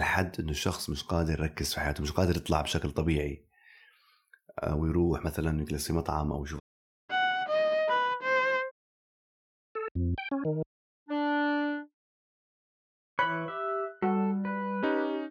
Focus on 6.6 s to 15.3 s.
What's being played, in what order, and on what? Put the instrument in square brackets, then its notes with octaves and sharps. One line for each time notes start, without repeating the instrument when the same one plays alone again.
[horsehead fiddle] F#5
D#5
B4
C5
[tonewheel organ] A4
F2
G5
C#4
D#3
[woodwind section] D4
[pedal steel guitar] E3 C#5 [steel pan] B5 [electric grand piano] F#6
[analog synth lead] G4 [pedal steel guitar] E5
[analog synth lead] G3 [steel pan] F#4 [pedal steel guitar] A4
[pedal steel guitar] B4
[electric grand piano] C#4 D#4 [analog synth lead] G4